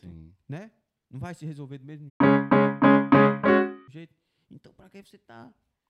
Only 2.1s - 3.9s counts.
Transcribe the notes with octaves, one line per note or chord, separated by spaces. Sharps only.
C#3 G#3 C#4
C#3 G#3 C#4
C#3 G#3 C#4
C#3 G#3 C#4
G#3 C#4 F#4